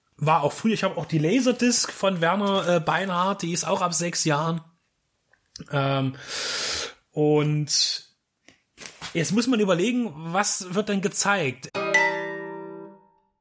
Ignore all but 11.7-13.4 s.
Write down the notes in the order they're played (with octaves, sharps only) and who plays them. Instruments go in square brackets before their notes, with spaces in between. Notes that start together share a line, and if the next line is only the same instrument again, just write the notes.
[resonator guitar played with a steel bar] E3 G3 [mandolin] D#5
[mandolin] A5 A#5 [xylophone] B6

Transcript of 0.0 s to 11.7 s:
war auch früher, ich habe auch die Laserdisc von Werner äh, Beinhardt, die ist auch ab sechs Jahren. Ähm, und jetzt muss man überlegen, was wird denn gezeigt?